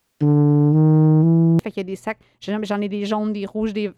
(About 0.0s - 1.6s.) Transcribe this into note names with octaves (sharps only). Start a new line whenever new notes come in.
D3
D#3
E3